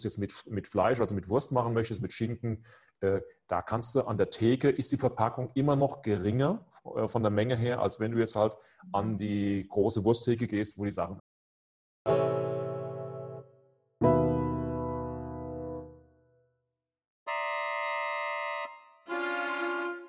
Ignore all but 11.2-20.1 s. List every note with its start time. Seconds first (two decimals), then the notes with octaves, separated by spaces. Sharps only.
12.06 A2 C3 E3 C#4
14.01 D#2 B2 B4 E5
17.27 D5 E5 A#5 C6 D#6
19.09 C#4 D4 F4 C6 F6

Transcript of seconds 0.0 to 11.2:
jetzt mit, mit Fleisch, also mit Wurst machen möchtest, mit Schinken, äh, da kannst du an der Theke, ist die Verpackung immer noch geringer äh, von der Menge her, als wenn du jetzt halt an die große Wursttheke gehst, wo die Sachen